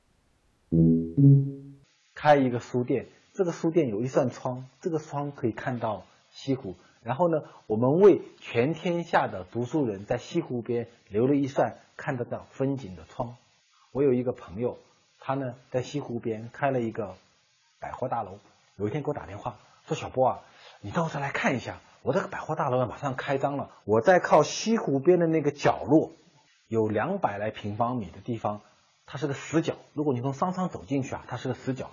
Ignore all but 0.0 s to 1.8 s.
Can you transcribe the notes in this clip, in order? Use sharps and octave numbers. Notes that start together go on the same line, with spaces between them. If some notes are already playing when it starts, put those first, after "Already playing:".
E2
C#3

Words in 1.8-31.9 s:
开一个书店。这个书店有一扇窗，这个窗可以看到西湖。然后呢，我们为全天下的读书人在西湖边留了一扇看得到风景的窗。我有一个朋友，他呢在西湖边开了一个百货大楼。有一天给我打电话说：“小波啊，你到这来看一下，我这个百货大楼马上开张了。我在靠西湖边的那个角落，有两百来平方米的地方，它是个死角。如果你从商场走进去啊，它是个死角。